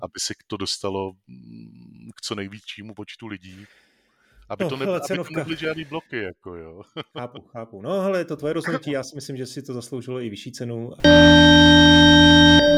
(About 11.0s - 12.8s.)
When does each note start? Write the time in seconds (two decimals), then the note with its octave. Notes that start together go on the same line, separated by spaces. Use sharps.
11.04 E2 D4 G6 A#6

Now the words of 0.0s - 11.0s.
aby se to dostalo mm, k co největšímu počtu lidí. Aby, no, to, ne, hele, aby to nebyly žádný bloky, jako jo. Chápu, chápu. No hele, to tvoje rozhodnutí, já si myslím, že si to zasloužilo i vyšší cenu,